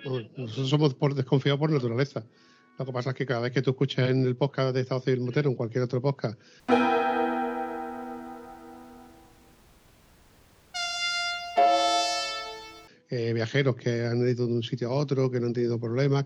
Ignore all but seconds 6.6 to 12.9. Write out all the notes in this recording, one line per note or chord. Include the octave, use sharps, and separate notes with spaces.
B3 E4 A#4 G5 G#5
F5
E4 A4 C#5 F5